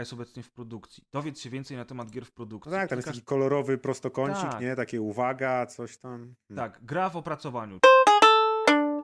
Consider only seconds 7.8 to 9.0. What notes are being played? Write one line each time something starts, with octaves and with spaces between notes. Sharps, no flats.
C5
G#4
A4
D4